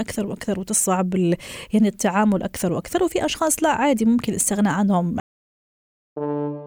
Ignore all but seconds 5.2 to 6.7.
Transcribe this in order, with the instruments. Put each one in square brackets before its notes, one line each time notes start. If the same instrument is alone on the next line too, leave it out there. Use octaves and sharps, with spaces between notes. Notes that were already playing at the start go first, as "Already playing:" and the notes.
[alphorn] D3